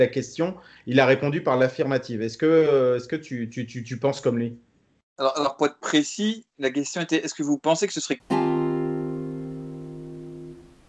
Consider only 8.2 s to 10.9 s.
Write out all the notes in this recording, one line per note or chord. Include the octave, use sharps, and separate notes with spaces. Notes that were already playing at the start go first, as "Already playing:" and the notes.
D#3 C4 F4 G4 G#5 A5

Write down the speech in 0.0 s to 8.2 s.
la question, il a répondu par l'affirmative. Est-ce que, euh, est-ce que tu, tu, tu, penses comme lui? Alors, alors, pour être précis, la question était est-ce que vous pensez que ce serait